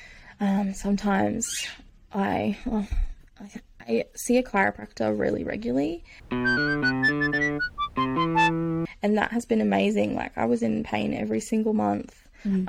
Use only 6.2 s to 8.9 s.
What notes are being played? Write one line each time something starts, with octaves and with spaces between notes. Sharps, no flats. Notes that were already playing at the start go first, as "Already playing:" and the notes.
B2
G6
D3 F#6
G6
C3 F#6
A6
D3
A6
D3 A6
B6
F#6
D6
C3 C6
E3 C6
A5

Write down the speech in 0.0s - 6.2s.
Um, sometimes I, well, I see a chiropractor really regularly,